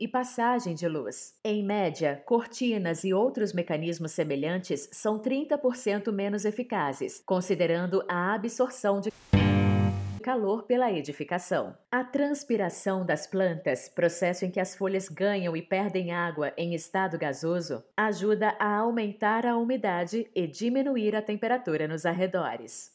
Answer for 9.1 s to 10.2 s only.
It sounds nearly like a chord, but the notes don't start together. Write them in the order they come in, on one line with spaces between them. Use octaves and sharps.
G2 D3 A#2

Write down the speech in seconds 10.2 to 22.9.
calor pela edificação. A transpiração das plantas, processo em que as folhas ganham e perdem água em estado gasoso, ajuda a aumentar a umidade e diminuir a temperatura nos arredores.